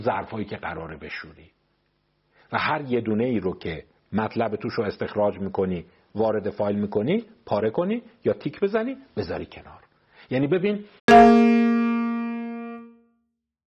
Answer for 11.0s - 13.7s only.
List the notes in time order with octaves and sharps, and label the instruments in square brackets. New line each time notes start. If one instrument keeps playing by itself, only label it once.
[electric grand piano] A#3 [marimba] G#4 F5